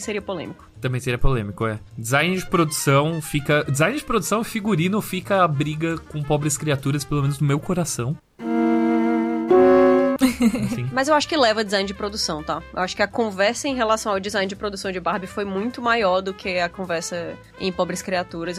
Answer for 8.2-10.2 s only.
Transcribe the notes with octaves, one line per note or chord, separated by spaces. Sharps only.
A#3 E4
C4 F#4 C#5